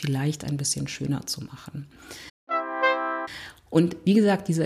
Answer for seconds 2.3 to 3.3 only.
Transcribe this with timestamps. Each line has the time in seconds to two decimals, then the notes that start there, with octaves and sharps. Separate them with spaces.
2.48 C4 E4 G4 E5
2.81 C5